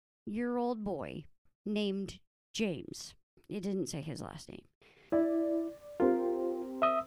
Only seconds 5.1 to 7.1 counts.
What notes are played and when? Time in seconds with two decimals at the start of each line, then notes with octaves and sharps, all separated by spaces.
5.12 E4 D5
6.00 C4 F4 G4 A#4
6.82 E5 D#6 E6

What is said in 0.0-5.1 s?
year old boy named James. It didn't say his last name.